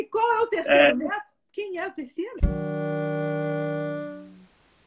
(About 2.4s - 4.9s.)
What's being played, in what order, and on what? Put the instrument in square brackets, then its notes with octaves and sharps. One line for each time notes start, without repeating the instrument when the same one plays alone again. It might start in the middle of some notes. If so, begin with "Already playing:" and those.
[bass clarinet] D#3 [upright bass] F#3 [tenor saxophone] D4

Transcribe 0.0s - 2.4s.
qual é o terceiro neto? Quem é o terceiro?